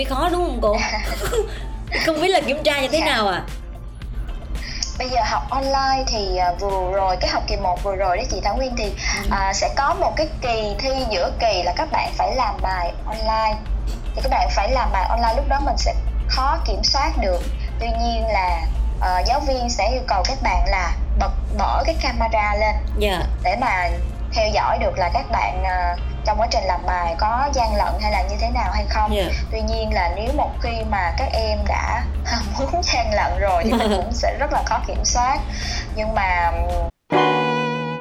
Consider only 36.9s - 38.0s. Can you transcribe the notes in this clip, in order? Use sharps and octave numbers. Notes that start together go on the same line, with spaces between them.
D#2 A#3 C#4 D4 F#4 B4 C6